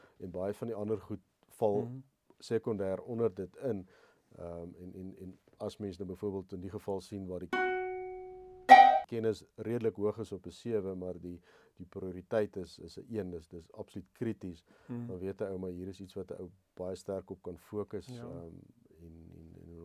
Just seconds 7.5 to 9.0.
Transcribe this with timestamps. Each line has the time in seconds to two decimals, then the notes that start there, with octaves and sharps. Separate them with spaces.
7.53 F#4
8.69 D#5 E5 F#5 G5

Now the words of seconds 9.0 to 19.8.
kennis redelik hoog is op 'n 7 maar die die prioriteit is is 'n 1 dis dis absoluut krities hmm. dan weet 'n ou maar hier is iets wat 'n ou baie sterk op kan fokus ja. um, en, en en